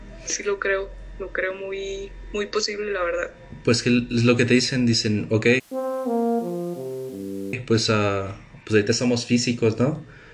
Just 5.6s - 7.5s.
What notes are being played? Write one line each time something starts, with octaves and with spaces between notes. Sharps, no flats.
C4
A#3
F3
C3
G2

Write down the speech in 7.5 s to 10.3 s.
pues, uh, pues ahorita somos físicos, ¿no?